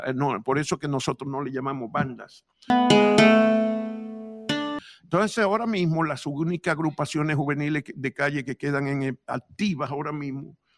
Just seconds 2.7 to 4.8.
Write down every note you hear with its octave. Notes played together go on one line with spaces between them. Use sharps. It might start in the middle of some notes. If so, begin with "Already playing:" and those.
Already playing: A3 B3
G#3
A3
D4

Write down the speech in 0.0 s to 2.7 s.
no, por eso que nosotros no le llamamos bandas.